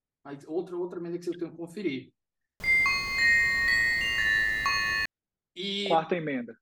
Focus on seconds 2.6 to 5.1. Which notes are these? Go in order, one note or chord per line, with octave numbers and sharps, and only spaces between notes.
C7
C#6
A#6
B6
F7
A6
C#6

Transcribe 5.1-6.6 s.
E, quarta emenda.